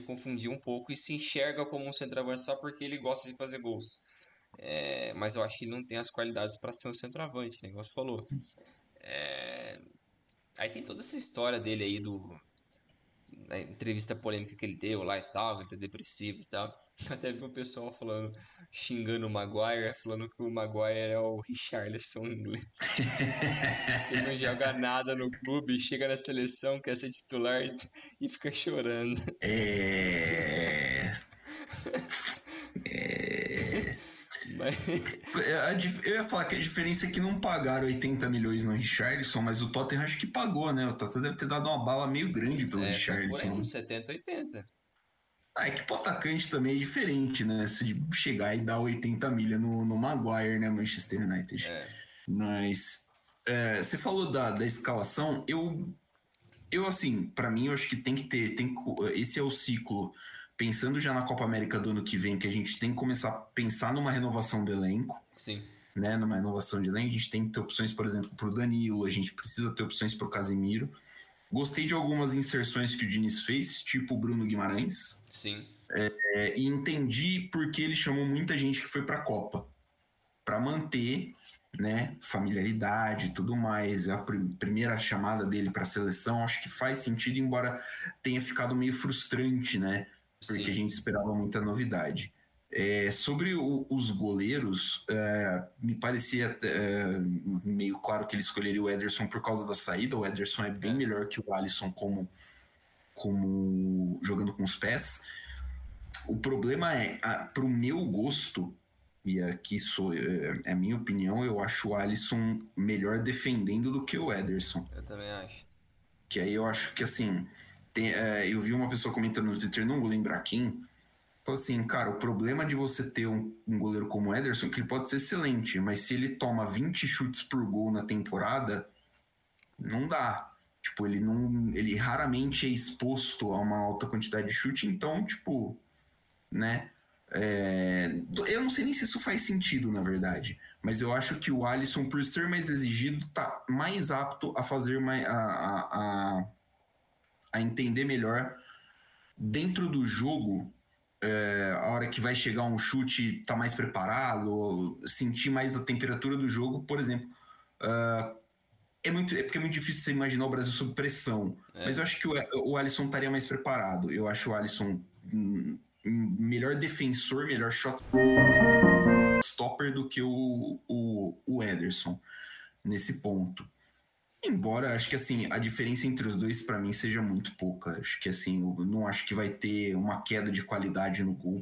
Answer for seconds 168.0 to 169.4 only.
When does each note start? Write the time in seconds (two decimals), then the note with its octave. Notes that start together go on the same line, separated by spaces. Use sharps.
168.13 C3 D#5
168.37 C2
168.60 A#3
168.83 F3
169.05 A#2 C5